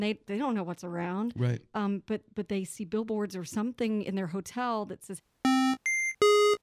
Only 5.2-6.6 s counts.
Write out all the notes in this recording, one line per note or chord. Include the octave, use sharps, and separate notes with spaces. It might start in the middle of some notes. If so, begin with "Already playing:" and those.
C4
C7
G#4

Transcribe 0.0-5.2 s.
they they don't know what's around, Right. Um, but but they see billboards or something in their hotel that says,